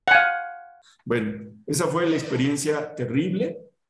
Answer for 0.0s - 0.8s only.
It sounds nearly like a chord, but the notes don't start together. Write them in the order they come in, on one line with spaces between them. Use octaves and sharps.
F#5 G#5 F5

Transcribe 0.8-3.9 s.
Bueno, esa fue la experiencia terrible,